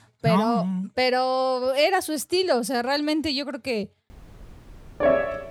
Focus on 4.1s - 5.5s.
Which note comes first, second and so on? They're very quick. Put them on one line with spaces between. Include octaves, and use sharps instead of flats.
D5 C#5 E5